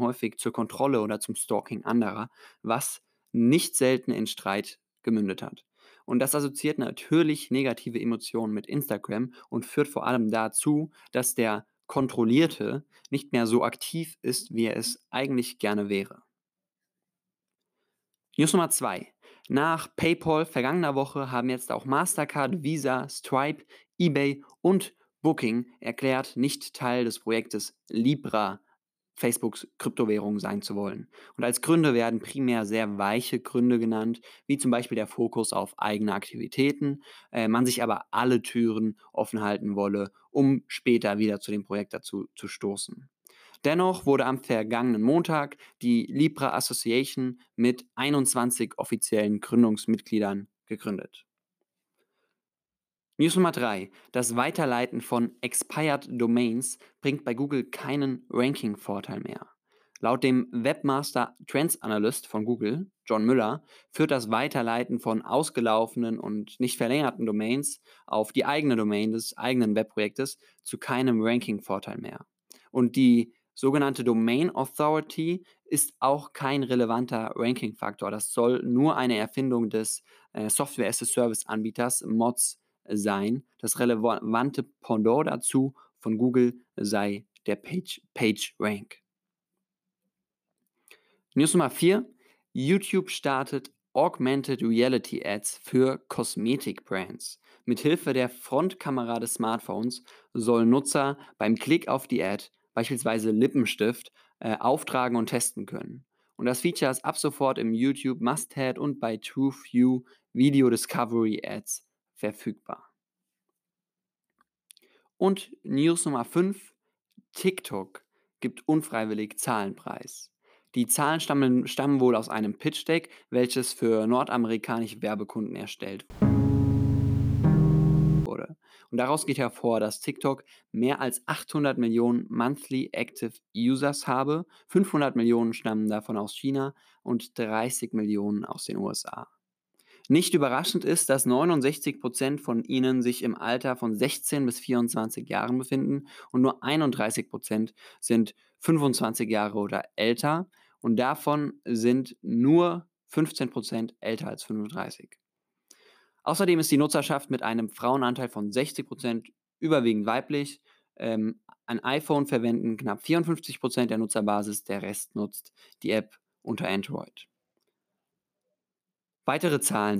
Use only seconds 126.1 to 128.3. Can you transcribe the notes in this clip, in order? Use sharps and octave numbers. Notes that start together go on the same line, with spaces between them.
F2 A2 C#3 G#3
C2 D#3 G3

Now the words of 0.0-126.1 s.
häufig zur Kontrolle oder zum Stalking anderer, was nicht selten in Streit gemündet hat. Und das assoziiert natürlich negative Emotionen mit Instagram und führt vor allem dazu, dass der Kontrollierte nicht mehr so aktiv ist, wie er es eigentlich gerne wäre. News Nummer 2. Nach PayPal vergangener Woche haben jetzt auch Mastercard, Visa, Stripe, eBay und Booking erklärt, nicht Teil des Projektes Libra Facebooks Kryptowährung sein zu wollen. Und als Gründe werden primär sehr weiche Gründe genannt, wie zum Beispiel der Fokus auf eigene Aktivitäten, äh, man sich aber alle Türen offen halten wolle, um später wieder zu dem Projekt dazu zu stoßen. Dennoch wurde am vergangenen Montag die Libra Association mit 21 offiziellen Gründungsmitgliedern gegründet. News Nummer 3. Das Weiterleiten von Expired Domains bringt bei Google keinen Ranking-Vorteil mehr. Laut dem Webmaster Trends Analyst von Google, John Müller, führt das Weiterleiten von ausgelaufenen und nicht verlängerten Domains auf die eigene Domain des eigenen Webprojektes zu keinem Ranking-Vorteil mehr. Und die sogenannte Domain Authority ist auch kein relevanter Ranking-Faktor. Das soll nur eine Erfindung des äh, Software-as-a-Service-Anbieters Mods sein. Das relevante Pendant dazu von Google sei der Page, Page Rank. News Nummer 4. YouTube startet Augmented Reality Ads für Kosmetik-Brands. Mithilfe der Frontkamera des Smartphones sollen Nutzer beim Klick auf die Ad beispielsweise Lippenstift äh, auftragen und testen können. Und das Feature ist ab sofort im YouTube Must-Have und bei TrueView Video Discovery Ads verfügbar. Und News Nummer 5, TikTok gibt unfreiwillig Zahlenpreis. Die Zahlen stammen, stammen, wohl aus einem Pitch-Deck, welches für nordamerikanische Werbekunden erstellt